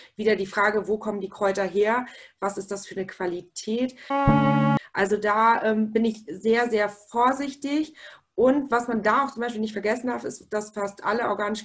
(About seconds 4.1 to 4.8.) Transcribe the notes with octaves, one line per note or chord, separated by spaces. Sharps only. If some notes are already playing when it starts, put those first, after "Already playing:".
Already playing: C#4
D3 A3 D4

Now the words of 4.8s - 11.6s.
Also da ähm, bin ich sehr, sehr vorsichtig und was man da auch zum Beispiel nicht vergessen darf, ist, dass fast alle organisch